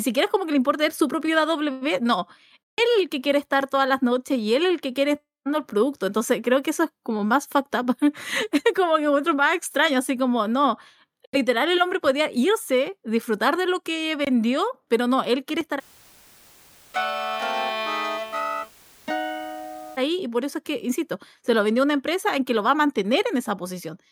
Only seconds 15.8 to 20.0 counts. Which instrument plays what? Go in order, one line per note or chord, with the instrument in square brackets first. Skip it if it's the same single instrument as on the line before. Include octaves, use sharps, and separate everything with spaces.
[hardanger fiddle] A3 [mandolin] D5 F#5 [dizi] E6
[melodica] A#3 C4 A5 [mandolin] F#4 F5 [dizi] G5
[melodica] D#4 G#4 [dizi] E5
[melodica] D4 E5 E6 [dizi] D#6
[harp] D#4 F#5